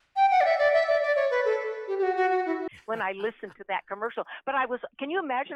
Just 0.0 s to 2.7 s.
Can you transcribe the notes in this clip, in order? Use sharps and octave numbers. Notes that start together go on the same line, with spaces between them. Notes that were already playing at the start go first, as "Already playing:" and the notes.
G5
F#5
D5
E5
D5
E5
D5
D5
C#5
B4
A4
G4
G4
F#4
F#4
F#4
E4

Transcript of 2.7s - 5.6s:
when I listened to that commercial. But I was, can you imagine?